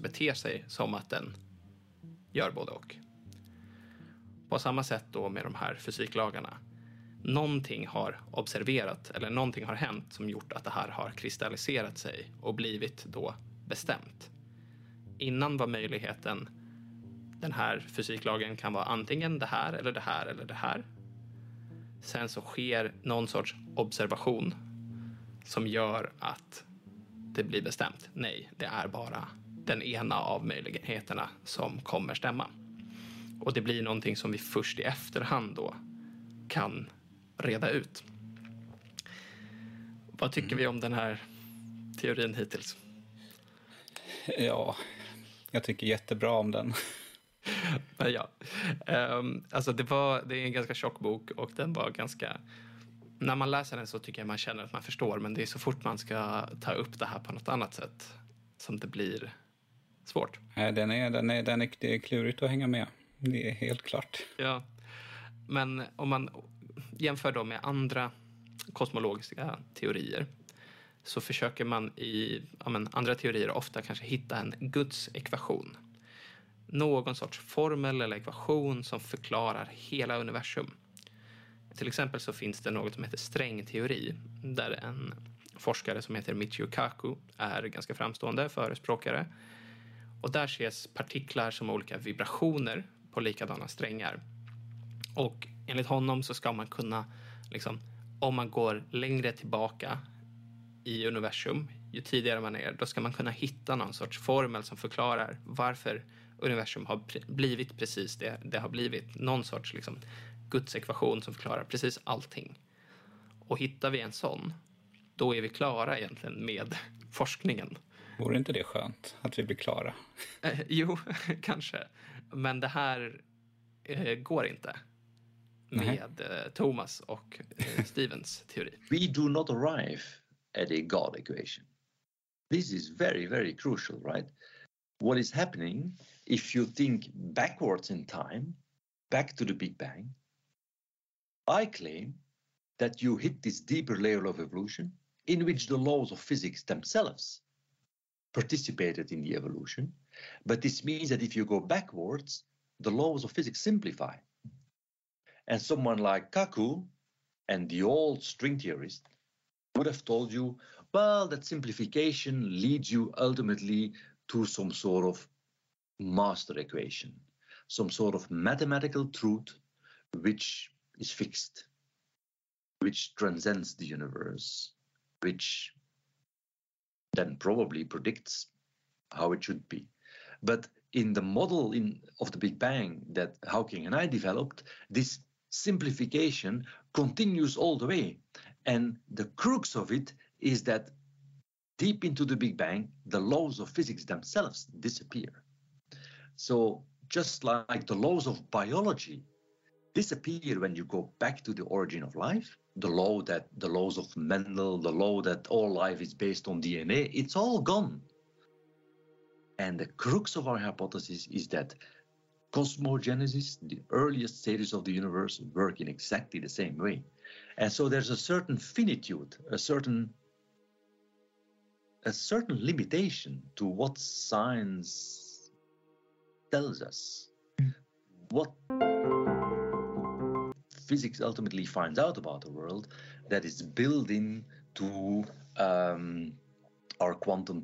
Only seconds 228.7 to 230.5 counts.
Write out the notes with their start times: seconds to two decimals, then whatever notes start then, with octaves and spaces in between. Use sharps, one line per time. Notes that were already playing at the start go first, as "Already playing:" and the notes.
Already playing: C4
228.81 A3 F5
229.04 C3
229.11 C6
229.26 C2
229.42 C6
229.51 A3
229.73 C2 C6
229.97 C2
230.04 C6
230.19 C3
230.35 C6